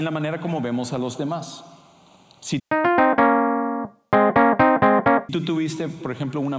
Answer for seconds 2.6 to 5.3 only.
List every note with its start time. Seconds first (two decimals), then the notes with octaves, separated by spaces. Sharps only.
2.71 D#4
2.85 F4
2.98 C4 D#4
3.18 A#3 C#4
4.13 G#3 C4
4.36 A#3 C#4
4.59 C4 D#4
4.82 G#3 C4
5.06 A#3 C#4